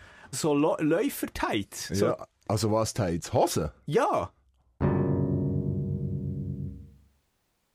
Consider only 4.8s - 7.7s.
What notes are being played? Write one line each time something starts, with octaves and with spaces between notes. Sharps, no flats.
G1 C#2 F#2 A#2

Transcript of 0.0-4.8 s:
So Läufer-Tights. So, Ja, also was Tights? Hosen? ja.